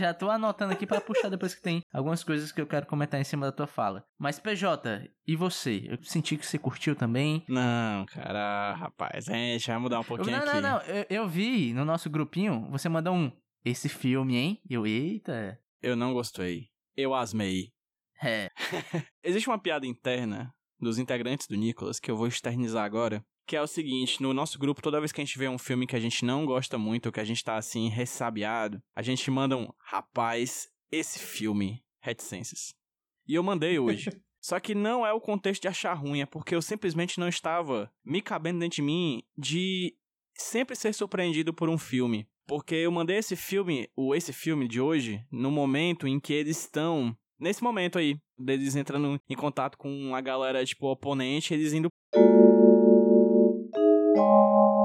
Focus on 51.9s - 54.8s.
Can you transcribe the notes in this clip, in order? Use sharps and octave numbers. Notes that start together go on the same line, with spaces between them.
G#3 A#3 F4 F#4 A4 D5
D#4 G#4 E5
G#3 C#5 D#5 G5 G#5 C6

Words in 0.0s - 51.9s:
Já tô anotando aqui para puxar depois que tem algumas coisas que eu quero comentar em cima da tua fala. Mas PJ, e você? Eu senti que você curtiu também. Não, cara, rapaz, a gente vai mudar um pouquinho não, aqui. Não, não, não. Eu, eu vi no nosso grupinho, você mandou um. Esse filme, hein? Eu, eita. Eu não gostei. Eu asmei. É. Existe uma piada interna dos integrantes do Nicolas, que eu vou externizar agora, que é o seguinte, no nosso grupo, toda vez que a gente vê um filme que a gente não gosta muito, ou que a gente tá assim, ressabiado, a gente manda um, rapaz, esse filme, reticências. E eu mandei hoje. Só que não é o contexto de achar ruim, é porque eu simplesmente não estava me cabendo dentro de mim de sempre ser surpreendido por um filme. Porque eu mandei esse filme, ou esse filme de hoje, no momento em que eles estão nesse momento aí, deles entrando em contato com a galera, tipo, oponente, eles indo